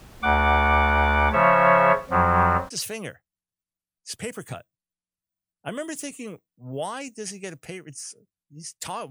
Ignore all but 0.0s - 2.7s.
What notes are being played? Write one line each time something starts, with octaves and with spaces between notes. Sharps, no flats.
D2 F#5 D6
C#3 F3 C#5 E5
F2 F3 F#3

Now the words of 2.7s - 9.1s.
his finger. It's a paper cut. I remember thinking, why does he get a paper? It's, he's taught,